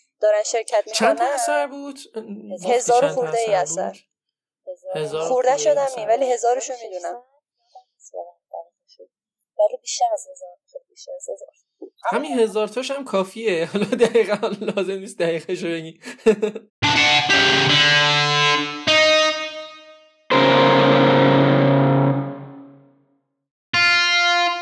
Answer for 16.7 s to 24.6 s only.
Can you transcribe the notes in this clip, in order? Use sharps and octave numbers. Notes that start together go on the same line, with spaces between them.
C#2 D4
F#5 A5
C#3 G4
D3
D#4
C#3 A#4 C5
F4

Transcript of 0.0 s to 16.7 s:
دارن شرکت می‌کنن چند اثر بود؟ هزار خورده ای اثر خورده شدم نی ولی هزارشو می‌دونم. ولی بیشتر از هزار بیشتر از هزار همین هزار تاش هم کافیه. حالا دقیقا لازم نیست دقیقه شو بگی.